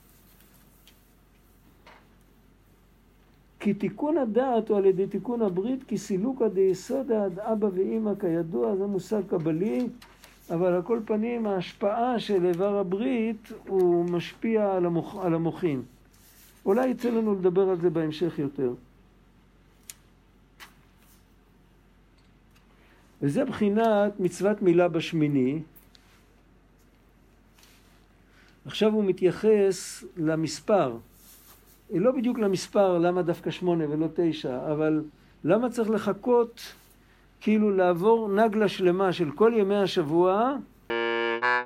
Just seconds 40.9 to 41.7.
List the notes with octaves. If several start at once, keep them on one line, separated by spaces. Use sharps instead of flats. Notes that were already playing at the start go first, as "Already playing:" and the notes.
Already playing: A#2
B2